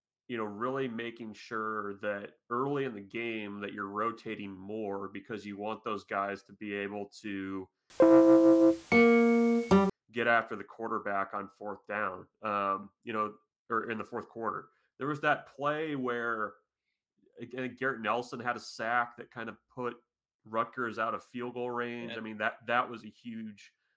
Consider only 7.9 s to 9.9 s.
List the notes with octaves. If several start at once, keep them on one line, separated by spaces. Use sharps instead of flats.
E4 C5
A#3 C#7
G3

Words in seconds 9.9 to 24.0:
get after the quarterback on fourth down. Um, you know, or in the fourth quarter. There was that play where again, Garrett Nelson had a sack that kind of put Rutgers out of field goal range. Yeah. I mean, that that was a huge